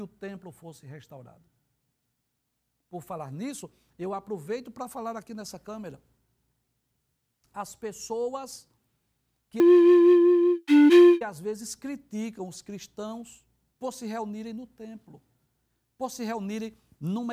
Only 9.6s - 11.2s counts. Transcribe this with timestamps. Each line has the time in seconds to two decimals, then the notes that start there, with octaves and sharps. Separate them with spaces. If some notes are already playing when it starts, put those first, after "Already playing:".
Already playing: F4
10.69 D4
10.90 F4